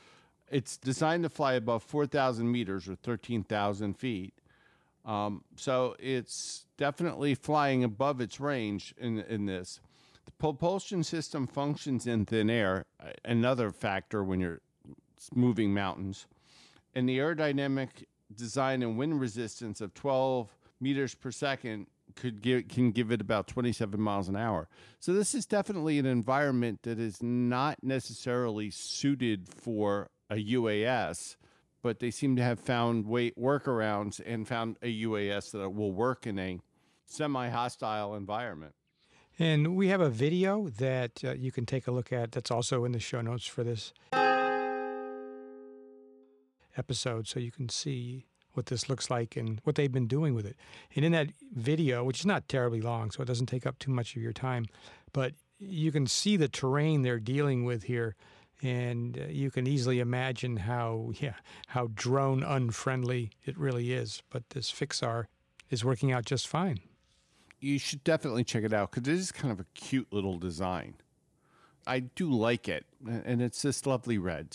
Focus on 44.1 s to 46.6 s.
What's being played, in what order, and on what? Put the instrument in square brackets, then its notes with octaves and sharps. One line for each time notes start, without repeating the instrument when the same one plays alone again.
[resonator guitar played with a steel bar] C4 G#4